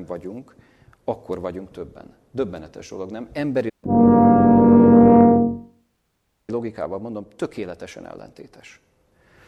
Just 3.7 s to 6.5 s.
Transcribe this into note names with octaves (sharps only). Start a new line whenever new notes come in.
F#1 G2 A#3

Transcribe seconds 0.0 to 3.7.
vagyunk, akkor vagyunk többen. Döbbenetes dolog, nem? Emberi